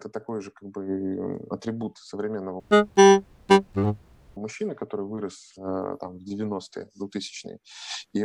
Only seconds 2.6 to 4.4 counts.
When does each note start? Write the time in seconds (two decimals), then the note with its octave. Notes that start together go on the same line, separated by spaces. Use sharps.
2.72 G#3
2.98 G3
3.50 G3
3.76 G2
3.85 G#2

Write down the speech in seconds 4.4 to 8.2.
мужчины, который вырос э, там в 90-е, 2000-е. И